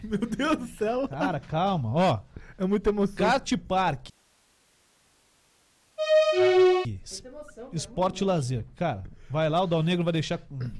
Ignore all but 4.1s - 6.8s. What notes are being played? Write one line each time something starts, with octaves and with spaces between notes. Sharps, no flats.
D#5
F#4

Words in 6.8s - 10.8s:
Emoção. Esporte e lazer. Cara, vai lá, o Dal Negro vai deixar.